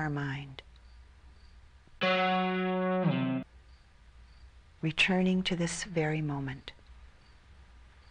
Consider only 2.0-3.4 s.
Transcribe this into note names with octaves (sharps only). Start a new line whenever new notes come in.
F#3
C3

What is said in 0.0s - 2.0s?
our mind,